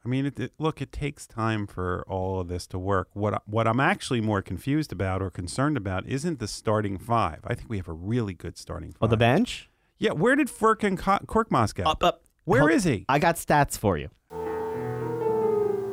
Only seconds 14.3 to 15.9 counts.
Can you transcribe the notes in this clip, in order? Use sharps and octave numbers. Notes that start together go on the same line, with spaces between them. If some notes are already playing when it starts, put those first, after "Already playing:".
Already playing: E2 B3 A4
E2
B2
E3 A#4
A4
A1
G#4
A1
G4